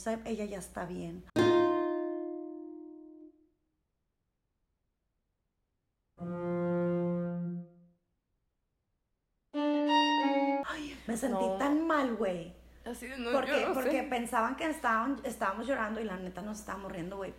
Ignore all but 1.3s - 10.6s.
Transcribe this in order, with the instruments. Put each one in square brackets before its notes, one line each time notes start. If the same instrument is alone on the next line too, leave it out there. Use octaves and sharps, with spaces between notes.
[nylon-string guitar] D#4 F4
[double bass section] F3
[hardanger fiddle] D4
A#5
C#4